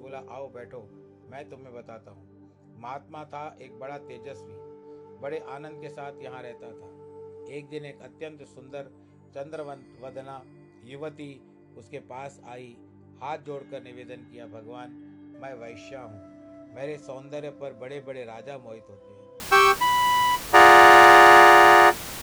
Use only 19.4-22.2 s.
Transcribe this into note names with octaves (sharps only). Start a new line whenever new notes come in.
G4 G5 C#6 E6
B5
F4 G#4 D5 F#5 A#5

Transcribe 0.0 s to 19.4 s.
बोला, आओ बैठो, मैं तुम्हें बताता हूँ। महात्मा था एक बड़ा तेजस्वी, बड़े आनंद के साथ यहाँ रहता था। एक दिन एक अत्यंत सुंदर चंद्रवंत वदना युवती उसके पास आई, हाथ जोड़कर निवेदन किया, भगवान, मैं वैश्या हूँ, मेरे सौंदर्य पर बड़े बड़े राजा मोहित होते